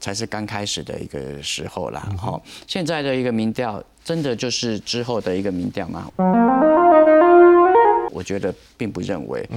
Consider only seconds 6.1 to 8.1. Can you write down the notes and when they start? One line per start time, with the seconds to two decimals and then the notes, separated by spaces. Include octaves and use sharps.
6.19 F#3
6.33 A#3
6.48 C4
6.62 D#4
6.77 F4
6.92 D#4
7.06 D#4
7.21 F4
7.65 F#4
7.75 A#4
7.85 G#4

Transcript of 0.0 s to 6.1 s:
才是刚开始的一个时候啦。好，现在的一个民调，真的就是之后的一个民调吗？